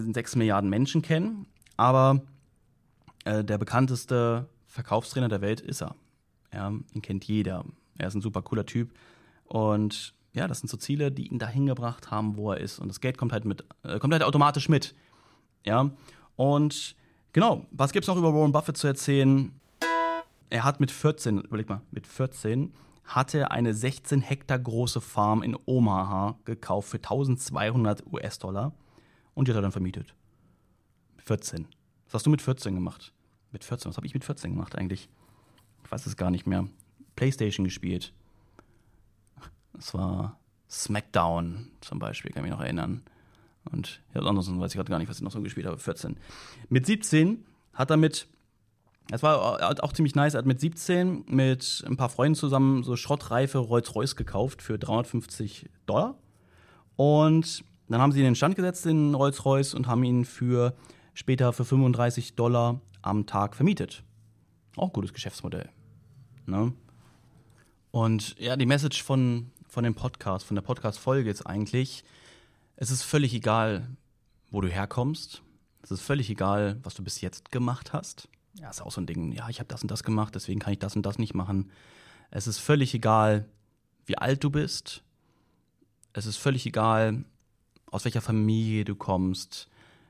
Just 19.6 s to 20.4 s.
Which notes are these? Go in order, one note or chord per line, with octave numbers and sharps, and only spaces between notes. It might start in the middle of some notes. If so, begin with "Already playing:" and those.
E4 B4 E5 A#5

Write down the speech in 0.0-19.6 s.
ihn sechs Milliarden Menschen kennen. Aber äh, der bekannteste Verkaufstrainer der Welt ist er. Ja, ihn kennt jeder. Er ist ein super cooler Typ. Und ja, das sind so Ziele, die ihn dahin gebracht haben, wo er ist. Und das Geld kommt halt mit, äh, kommt halt automatisch mit. Ja. Und Genau, was gibt's noch über Warren Buffett zu erzählen?